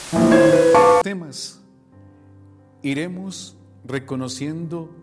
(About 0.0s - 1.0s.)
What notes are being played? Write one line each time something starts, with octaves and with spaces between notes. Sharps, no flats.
A#1 E3
D#3 E4 C5 C#5 G#6
B4
B4 F5 A5 C#6 D6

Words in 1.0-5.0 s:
temas iremos reconociendo